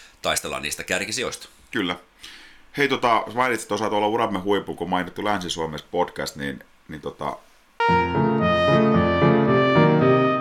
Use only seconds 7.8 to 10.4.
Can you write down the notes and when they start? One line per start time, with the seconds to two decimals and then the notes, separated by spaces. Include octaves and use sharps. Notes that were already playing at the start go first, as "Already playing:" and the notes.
Already playing: A#4
7.89 F2
8.14 C#3 F3 A3
8.41 F2 D#5
8.68 C#3 F3 A3
8.94 F2 D5
9.21 C#3 F3 A3
9.47 C3 D5
9.75 D#3 F#3 A#3
10.01 C3 D#5